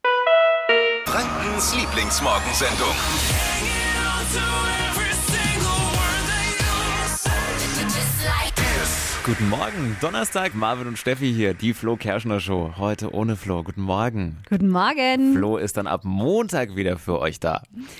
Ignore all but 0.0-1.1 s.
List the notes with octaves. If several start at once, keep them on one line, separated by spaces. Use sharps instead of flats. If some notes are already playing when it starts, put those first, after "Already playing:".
B4
E5
A#4